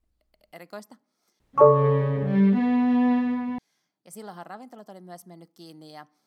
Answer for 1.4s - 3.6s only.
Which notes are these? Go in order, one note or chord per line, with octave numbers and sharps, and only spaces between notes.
C#3 A4 D5 A5 C#6
G3
B3